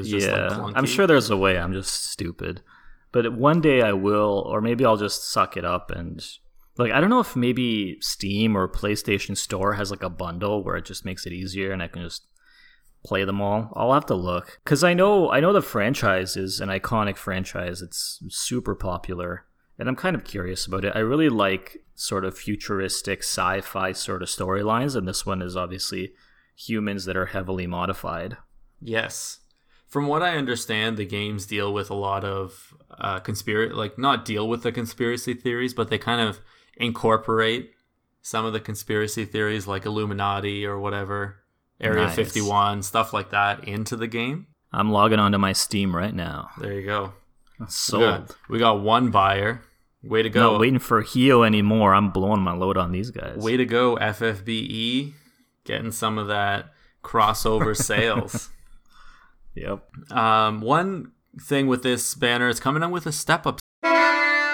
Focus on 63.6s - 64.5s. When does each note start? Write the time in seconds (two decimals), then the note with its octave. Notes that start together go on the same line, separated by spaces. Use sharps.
63.84 C#4 E4
63.94 C#4
63.99 D4
64.14 D4